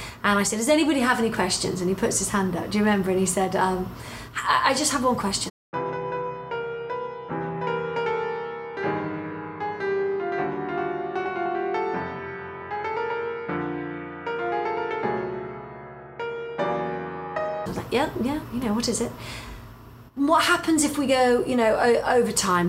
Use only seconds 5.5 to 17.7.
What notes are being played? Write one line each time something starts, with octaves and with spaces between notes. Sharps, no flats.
C#2 C3 E3 B4
B4
B4
A#4
B4
F#1 E2 C3 E3
B4
A#4
A#4
A4
G4
A1 G2 D#3 G#4
G#4
G4
F4
G4
D#2 D3 G3 F#4
F4
F#4
F#4
F#4
F4
F#4
G4
A4
F#1 F2 C3
G#4
A4
A#4
A#4
F2 D3 F3
A#4
F4
G#4
A4
A#4
A4
C#2 B2 F#3 A3 G#4
A#4
E2 C#3 F#3 A#3 D5
D#5